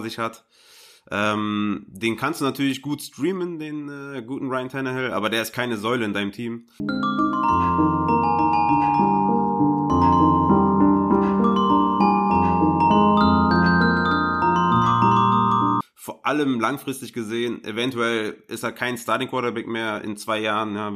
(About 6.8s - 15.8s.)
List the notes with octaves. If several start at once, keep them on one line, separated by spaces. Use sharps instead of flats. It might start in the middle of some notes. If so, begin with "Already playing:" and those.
Already playing: D3 G#3
C4 F6
D6
D#4 D6
C6
A#5
F2 C6
D#3
A#3 A#5
G#5
D#4 A#5
G#5
D3 A#5
G#5
G3 A#5
A#3
D3
F2 C6
A#5
C6
D#3
G3
D4
G3
A#3 D6
C6
D4 A#5
G3 G#5
F2 A#5
D#3
A#5
G#3 C6
D#6
F2 F6
F3 G6
G6
A#3 F6
F6
D#6
D4 F6
F3 A#5
C6
A#2 D#6
C6
D6
G3 A#5
C6
D6
A#3 D#6
D6
D4